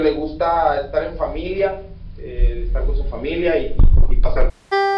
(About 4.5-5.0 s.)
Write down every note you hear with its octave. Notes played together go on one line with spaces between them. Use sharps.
G4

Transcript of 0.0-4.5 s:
le gusta estar en familia, eh, estar con su familia y, pasar